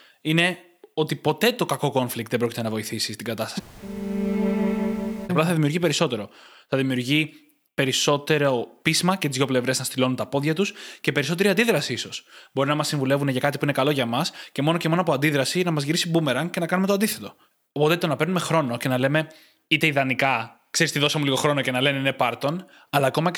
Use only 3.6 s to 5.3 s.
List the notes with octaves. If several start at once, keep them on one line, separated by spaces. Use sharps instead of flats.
G3 A3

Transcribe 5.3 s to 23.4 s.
Απλά θα δημιουργεί περισσότερο. Θα δημιουργεί περισσότερο πείσμα και τις δύο πλευρές να στυλώνουν τα πόδια τους και περισσότερη αντίδραση ίσως. Μπορεί να μας συμβουλεύουν για κάτι που είναι καλό για μας και μόνο και μόνο από αντίδραση να μας γυρίσει boomerang και να κάνουμε το αντίθετο. Οπότε το να παίρνουμε χρόνο και να λέμε είτε ιδανικά, ξέρεις τι δώσαμε λίγο χρόνο και να λένε είναι πάρτον, αλλά ακόμα και